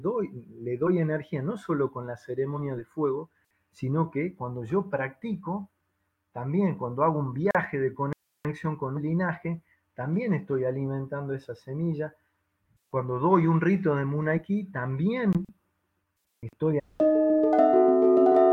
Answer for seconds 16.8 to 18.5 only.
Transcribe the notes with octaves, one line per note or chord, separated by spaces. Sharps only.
D#4 D#5
A4
D#4
A4
F#5
C4 E5
F#4 A4
C4
F#4 A4
C#4 E5
F#5
F#4 A4 E5